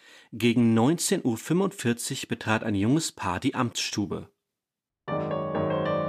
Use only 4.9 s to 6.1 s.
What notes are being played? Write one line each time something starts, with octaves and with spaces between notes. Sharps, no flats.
G#1 F#2 D#3 G#3 D5
C#5
G#1 F#2 D#3 G#3 C#5
C5
D5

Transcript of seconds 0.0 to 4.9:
Gegen 19.45 Uhr betrat ein junges Paar die Amtsstube.